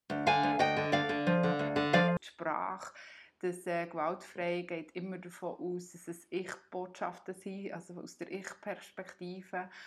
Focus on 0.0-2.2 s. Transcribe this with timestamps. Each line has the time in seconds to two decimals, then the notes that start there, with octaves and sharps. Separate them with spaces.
0.10 D2
0.27 D3 F5 G#5
0.43 D2
0.59 D2 D#5 G5
0.77 D3
0.92 D2 D5 F5
1.09 D3
1.27 F3
1.43 D3
1.59 D2
1.76 D3
1.93 F3 D5 F5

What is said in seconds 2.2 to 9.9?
die Sprache, dass äh, gewaltfrei geht immer davon aus, dass es Ich-Botschaften sind, also aus der Ich-Perspektive